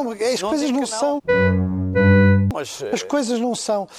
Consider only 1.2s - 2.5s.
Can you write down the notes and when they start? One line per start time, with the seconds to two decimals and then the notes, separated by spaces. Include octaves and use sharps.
1.28 F#2 B4
1.95 G2 B4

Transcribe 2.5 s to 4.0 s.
Mas... As coisas não são.